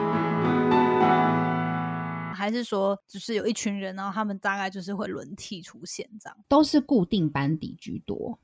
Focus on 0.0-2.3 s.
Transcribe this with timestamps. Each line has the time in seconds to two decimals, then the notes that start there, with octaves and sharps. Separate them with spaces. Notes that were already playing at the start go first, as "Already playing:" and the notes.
Already playing: A2 E3 G#3 B5
0.13 A2 E3 G#3
0.42 B2 G#3 B3
0.71 B2 G#3 B3 A5
1.00 A2 E3 B3 F#5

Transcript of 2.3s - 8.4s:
还是说，只是有一群人，然后他们大概就是会轮替出现这样？都是固定班底居多。